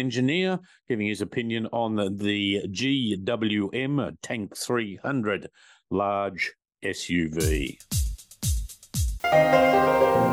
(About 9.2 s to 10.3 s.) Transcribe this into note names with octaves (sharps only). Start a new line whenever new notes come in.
F5
D#3 C4 D#5 G5
C5 F5
G4 C5
A#4
G4 C5
A#2 F3 C4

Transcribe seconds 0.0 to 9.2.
engineer, giving his opinion on the, GWM Tank 300 large SUV.